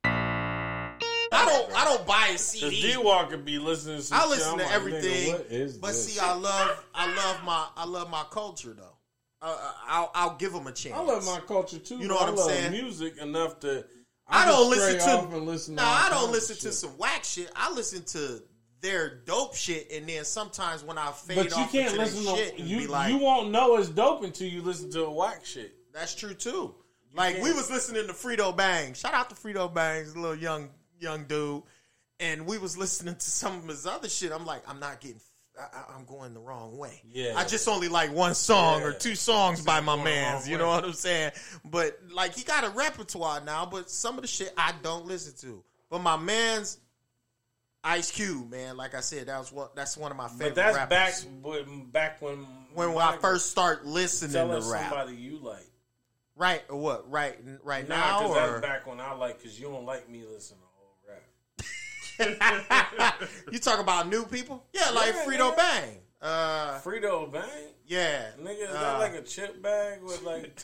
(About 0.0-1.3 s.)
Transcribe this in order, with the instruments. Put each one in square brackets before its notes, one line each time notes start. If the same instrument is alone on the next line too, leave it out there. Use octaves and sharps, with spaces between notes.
[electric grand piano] A#1 B6
[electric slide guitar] A#4